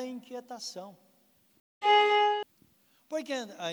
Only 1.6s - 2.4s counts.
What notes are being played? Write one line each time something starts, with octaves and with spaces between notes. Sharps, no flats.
G#4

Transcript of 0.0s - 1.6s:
inquietação.